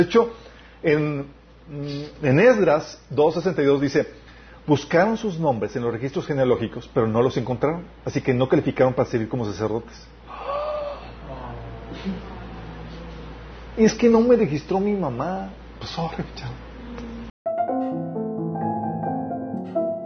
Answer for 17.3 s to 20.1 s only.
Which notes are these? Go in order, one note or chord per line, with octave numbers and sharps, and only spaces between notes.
E5
F5
C4 F#5
E3
A3
E3
G5
A2 G#5
E3 G5
G5
C4 F#5
C4 F5
F#3
E4 E5